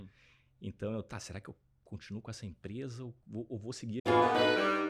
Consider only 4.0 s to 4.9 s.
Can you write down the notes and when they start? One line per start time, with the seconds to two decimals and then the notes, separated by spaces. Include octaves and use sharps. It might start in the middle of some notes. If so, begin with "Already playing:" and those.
4.06 E3 G#3 B3 F4 G#4
4.22 A#2 B3 F#5
4.35 F#3 D#4 A4 B4
4.55 G2 G3